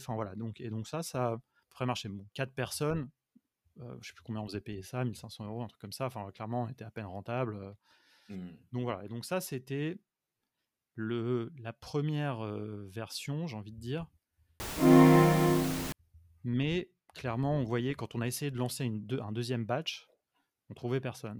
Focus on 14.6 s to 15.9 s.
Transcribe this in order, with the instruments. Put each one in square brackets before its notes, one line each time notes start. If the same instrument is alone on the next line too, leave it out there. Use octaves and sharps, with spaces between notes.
[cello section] D#3 F#3 C4 F4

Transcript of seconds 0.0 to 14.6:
Enfin voilà, donc et donc ça, ça a très marché. Bon, quatre personnes. je je sais plus combien on faisait payer ça, 1500 euros, un truc comme ça. Enfin clairement, on était à peine rentable. Mmh. Donc voilà, et donc ça c'était le, la première version, j'ai envie de dire,